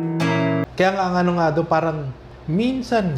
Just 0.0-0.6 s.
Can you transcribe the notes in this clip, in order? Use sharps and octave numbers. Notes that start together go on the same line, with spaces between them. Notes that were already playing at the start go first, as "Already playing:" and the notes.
Already playing: D#3 E3 F#3
A#2 A#3 C#4 E4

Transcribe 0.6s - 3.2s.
Kaya nga ano nga doon, parang minsan